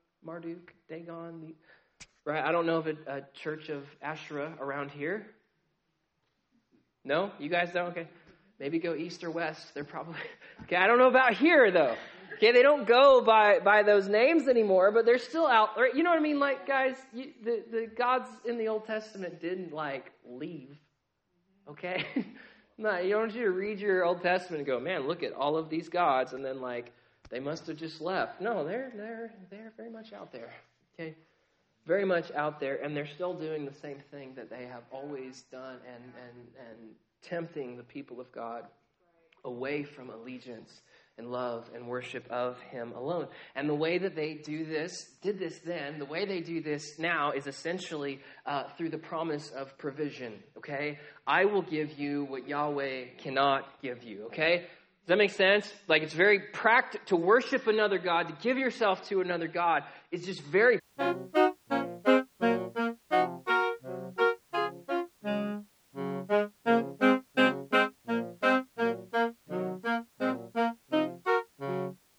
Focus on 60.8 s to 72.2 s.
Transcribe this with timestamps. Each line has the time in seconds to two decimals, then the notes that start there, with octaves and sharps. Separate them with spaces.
60.99 C3 F#3 C#4 F4
61.35 D#4 F#4
61.70 A#2 F3 A#3 C#4
62.06 G#3 C4
62.41 A#2 F#3 A#3
62.77 A#3
63.12 C3 F3 D#4 F#4
63.48 F#4 A#4
63.83 C3 F#3
64.18 F#4 A#4
64.54 C#3 F3 F4 G#4
64.89 C#4 F4
65.24 C#3 F#3 G#3
65.95 C#3 F#3
66.30 G#3
66.66 C#3 F3 A#3
67.01 G#3 C4
67.37 C#3 F#3 G#3 C4
67.72 G#3 C4
68.08 A#2 F3 A#3
68.43 G#3 C4
68.79 A#2 F#3 A#3
69.14 A#3
69.49 C3 D#3 F#3
69.85 A#3
70.20 A#2 F#3 G#3 C4
70.56 A#3
70.91 C3 F3 C4 D#4
71.27 F#4 A#4
71.62 C#3 F#3